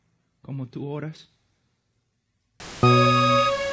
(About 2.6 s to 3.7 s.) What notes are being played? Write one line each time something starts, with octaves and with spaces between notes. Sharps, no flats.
B2 C#5 D#6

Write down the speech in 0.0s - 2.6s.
como tú oras.